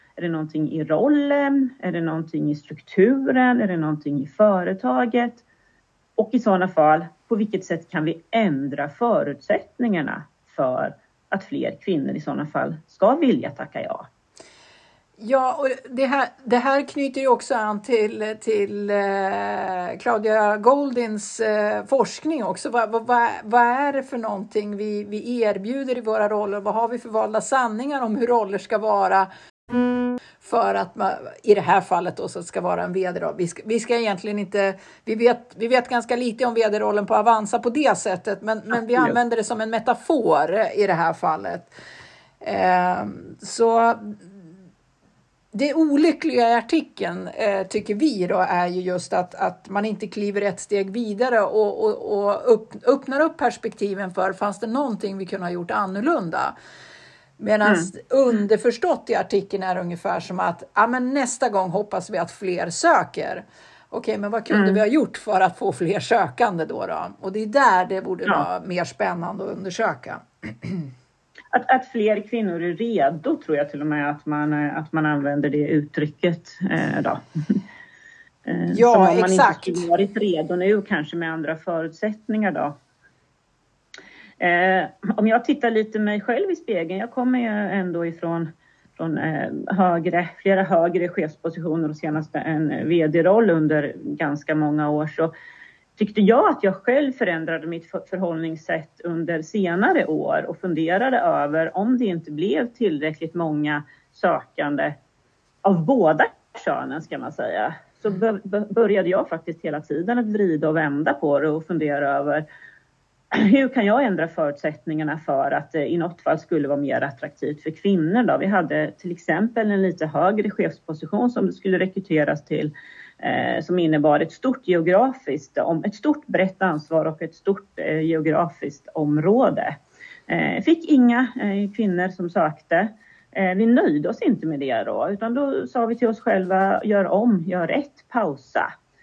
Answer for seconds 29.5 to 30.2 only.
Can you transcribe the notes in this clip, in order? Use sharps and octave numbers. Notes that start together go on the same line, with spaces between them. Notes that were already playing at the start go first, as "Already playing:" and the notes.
B3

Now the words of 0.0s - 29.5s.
Är det någonting i rollen? Är det någonting i strukturen? Är det någonting i företaget? Och i sådana fall, på vilket sätt kan vi ändra förutsättningarna för att fler kvinnor i sådana fall ska vilja tacka ja? Ja, och det här, det här knyter ju också an till, till eh, Claudia Goldins eh, forskning också. Vad, vad, vad är det för någonting vi, vi erbjuder i våra roller? Vad har vi för valda sanningar om hur roller ska vara